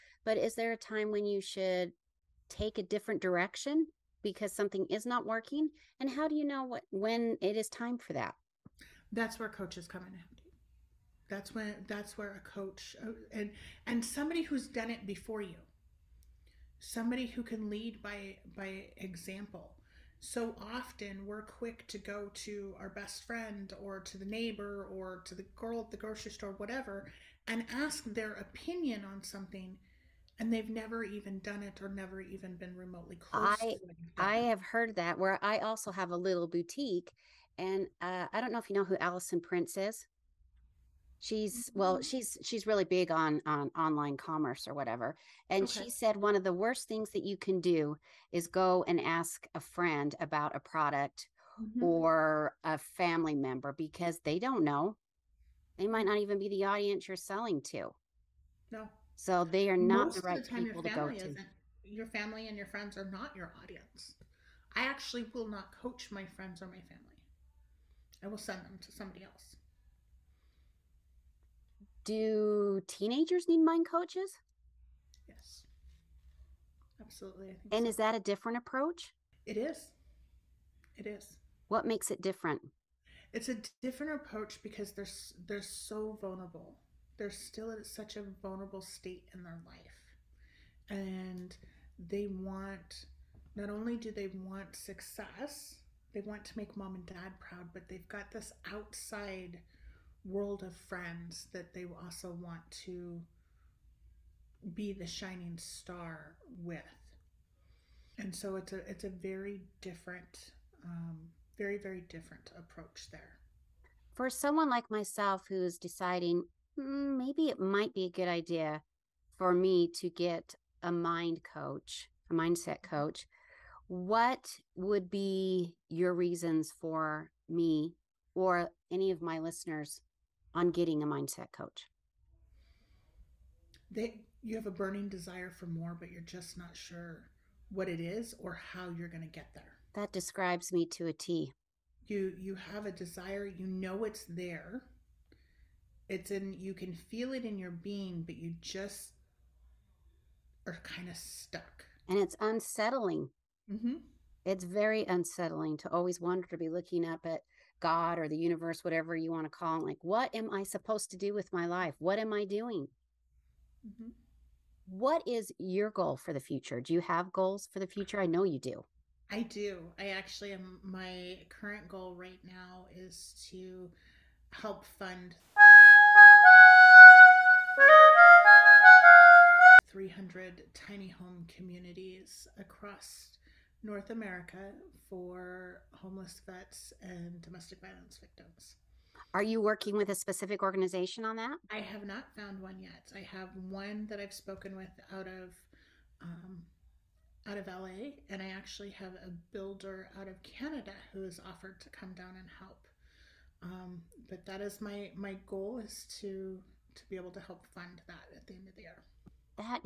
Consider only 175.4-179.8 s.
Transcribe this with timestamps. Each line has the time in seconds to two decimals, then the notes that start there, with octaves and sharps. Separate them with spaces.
175.59 G#5
176.16 G#5
176.45 F#5
177.79 C#5
177.89 D#5
178.17 F5
178.45 G#5
178.65 G#5
178.84 F#5
179.03 F5
179.60 F#5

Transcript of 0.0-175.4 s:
but is there a time when you should take a different direction because something is not working and how do you know what when it is time for that that's where coaches come in that's when that's where a coach uh, and and somebody who's done it before you. Somebody who can lead by by example. So often we're quick to go to our best friend or to the neighbor or to the girl at the grocery store whatever and ask their opinion on something and they've never even done it or never even been remotely close I, I have heard that where I also have a little boutique and uh, I don't know if you know who Alison Prince is. She's mm-hmm. well, she's she's really big on on online commerce or whatever. And okay. she said one of the worst things that you can do is go and ask a friend about a product mm-hmm. or a family member because they don't know. They might not even be the audience you're selling to. No. So they are not Most the right the time, people to go to. Your family and your friends are not your audience. I actually will not coach my friends or my family. I will send them to somebody else. Do teenagers need mind coaches? Yes. Absolutely. and so. is that a different approach? It is. It is. What makes it different? It's a different approach because they're they're so vulnerable they're still at such a vulnerable state in their life. And they want, not only do they want success, they want to make mom and dad proud, but they've got this outside world of friends that they also want to be the shining star with. And so it's a it's a very different, um, very very different approach there. For someone like myself who's deciding mm, maybe it might be a good idea for me to get a mind coach, a mindset coach, what would be your reasons for me or any of my listeners on getting a mindset coach? They you have a burning desire for more, but you're just not sure what it is or how you're going to get there. That describes me to a T. You you have a desire, you know it's there. It's in you can feel it in your being, but you just are kind of stuck. And it's unsettling. Mm-hmm. It's very unsettling to always wonder to be looking up at God or the universe, whatever you want to call it. Like, what am I supposed to do with my life? What am I doing? Mm-hmm. What is your goal for the future? Do you have goals for the future? I know you do. I do. I actually am. My current goal right now is to help fund